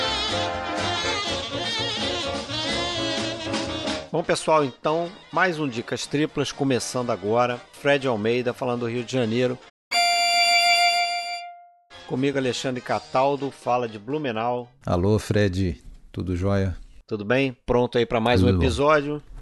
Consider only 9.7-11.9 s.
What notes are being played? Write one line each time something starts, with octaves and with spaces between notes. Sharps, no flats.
F5 D7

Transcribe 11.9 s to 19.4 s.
Comigo, Alexandre Cataldo, fala de Blumenau. Alô, Fred, tudo jóia? Tudo bem? Pronto aí para mais tudo. um episódio?